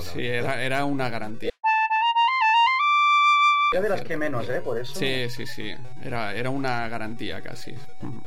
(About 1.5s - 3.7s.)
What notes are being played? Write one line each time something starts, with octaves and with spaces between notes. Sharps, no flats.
A5
A5
A#5
A#5
C6
A5
A#5
C6
D6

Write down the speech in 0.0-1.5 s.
Era, sí, era, era, una garantía.